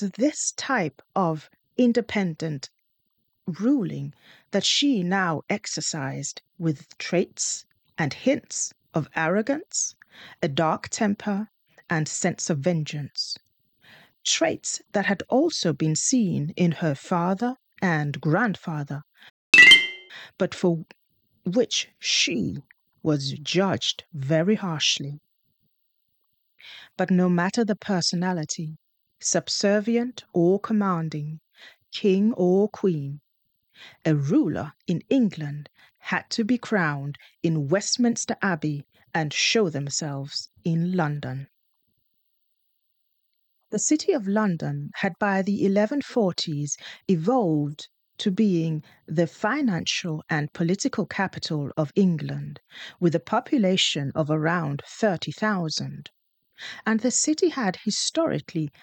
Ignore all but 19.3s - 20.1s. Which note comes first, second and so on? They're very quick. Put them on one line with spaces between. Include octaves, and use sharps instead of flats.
E7 B6 F7 C7 G7